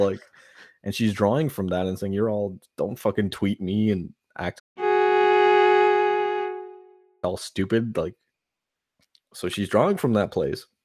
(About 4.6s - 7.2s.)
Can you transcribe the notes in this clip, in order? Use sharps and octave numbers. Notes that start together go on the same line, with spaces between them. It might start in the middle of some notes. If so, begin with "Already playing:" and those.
F#4 G#4